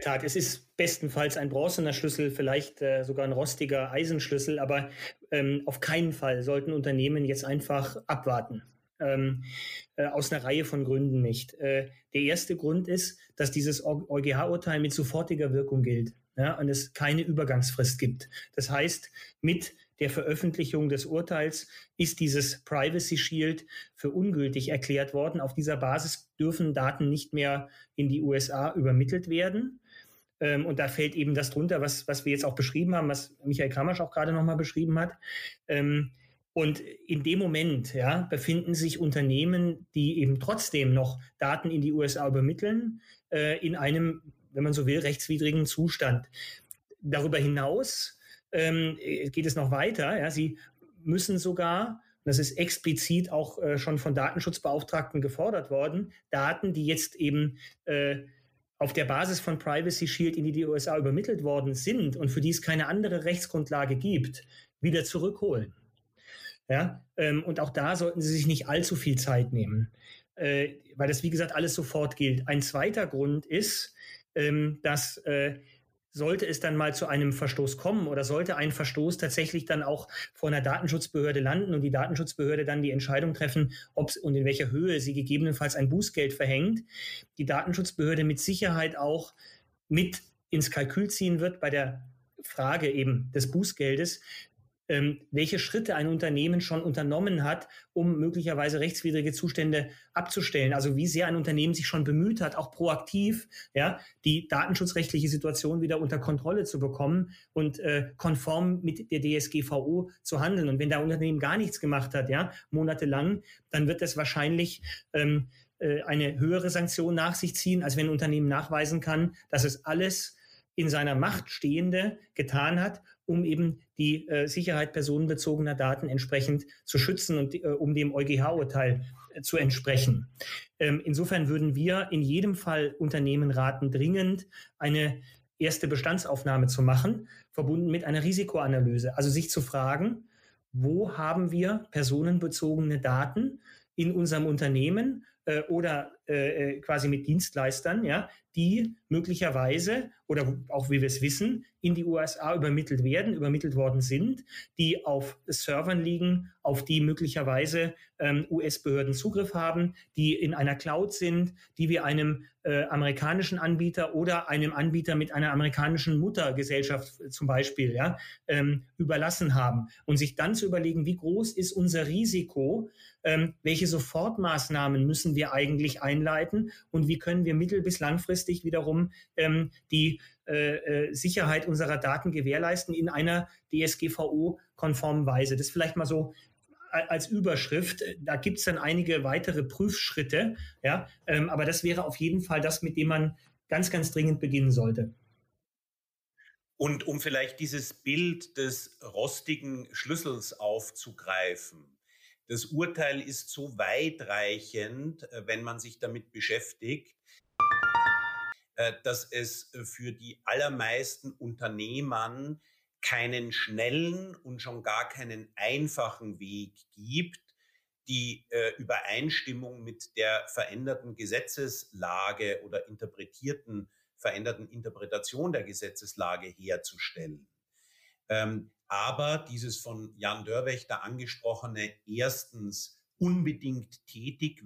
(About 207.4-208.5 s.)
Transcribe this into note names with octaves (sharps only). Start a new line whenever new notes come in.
D6
A6
F6
A#5
A6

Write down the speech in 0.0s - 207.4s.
Tat, es ist bestenfalls ein bronzener Schlüssel, vielleicht äh, sogar ein rostiger Eisenschlüssel, aber ähm, auf keinen Fall sollten Unternehmen jetzt einfach abwarten. Ähm, äh, aus einer Reihe von Gründen nicht. Äh, der erste Grund ist, dass dieses EuGH-Urteil mit sofortiger Wirkung gilt ja, und es keine Übergangsfrist gibt. Das heißt, mit der Veröffentlichung des Urteils ist dieses Privacy Shield für ungültig erklärt worden. Auf dieser Basis dürfen Daten nicht mehr in die USA übermittelt werden. Ähm, und da fällt eben das drunter, was, was wir jetzt auch beschrieben haben, was Michael Kramasch auch gerade nochmal beschrieben hat. Ähm, und in dem Moment ja, befinden sich Unternehmen, die eben trotzdem noch Daten in die USA übermitteln, äh, in einem, wenn man so will, rechtswidrigen Zustand. Darüber hinaus ähm, geht es noch weiter. Ja, sie müssen sogar das ist explizit auch äh, schon von Datenschutzbeauftragten gefordert worden, Daten, die jetzt eben äh, auf der Basis von Privacy Shield in die USA übermittelt worden sind und für die es keine andere Rechtsgrundlage gibt, wieder zurückholen. Ja, ähm, und auch da sollten Sie sich nicht allzu viel Zeit nehmen, äh, weil das, wie gesagt, alles sofort gilt. Ein zweiter Grund ist, ähm, dass äh, sollte es dann mal zu einem Verstoß kommen oder sollte ein Verstoß tatsächlich dann auch vor einer Datenschutzbehörde landen und die Datenschutzbehörde dann die Entscheidung treffen, ob und in welcher Höhe sie gegebenenfalls ein Bußgeld verhängt, die Datenschutzbehörde mit Sicherheit auch mit ins Kalkül ziehen wird bei der Frage eben des Bußgeldes, ähm, welche Schritte ein Unternehmen schon unternommen hat, um möglicherweise rechtswidrige Zustände abzustellen. Also wie sehr ein Unternehmen sich schon bemüht hat, auch proaktiv ja, die datenschutzrechtliche Situation wieder unter Kontrolle zu bekommen und äh, konform mit der DSGVO zu handeln. Und wenn der Unternehmen gar nichts gemacht hat, ja, monatelang, dann wird das wahrscheinlich ähm, äh, eine höhere Sanktion nach sich ziehen, als wenn ein Unternehmen nachweisen kann, dass es alles in seiner Macht Stehende getan hat, um eben die äh, Sicherheit personenbezogener Daten entsprechend zu schützen und äh, um dem EuGH-Urteil äh, zu entsprechen. Ähm, insofern würden wir in jedem Fall Unternehmen raten, dringend eine erste Bestandsaufnahme zu machen, verbunden mit einer Risikoanalyse. Also sich zu fragen, wo haben wir personenbezogene Daten in unserem Unternehmen äh, oder äh, äh, quasi mit Dienstleistern, ja, die möglicherweise oder auch wie wir es wissen, in die USA übermittelt werden, übermittelt worden sind, die auf Servern liegen, auf die möglicherweise ähm, US-Behörden Zugriff haben, die in einer Cloud sind, die wir einem äh, amerikanischen Anbieter oder einem Anbieter mit einer amerikanischen Muttergesellschaft äh, zum Beispiel ja, ähm, überlassen haben. Und sich dann zu überlegen, wie groß ist unser Risiko, ähm, welche Sofortmaßnahmen müssen wir eigentlich einleiten und wie können wir mittel- bis langfristig wiederum ähm, die äh, äh Sicherheit unserer Daten gewährleisten in einer DSGVO-konformen Weise. Das vielleicht mal so als Überschrift. Da gibt es dann einige weitere Prüfschritte, ja, ähm, aber das wäre auf jeden Fall das, mit dem man ganz, ganz dringend beginnen sollte. Und um vielleicht dieses Bild des rostigen Schlüssels aufzugreifen, das Urteil ist so weitreichend, äh, wenn man sich damit beschäftigt,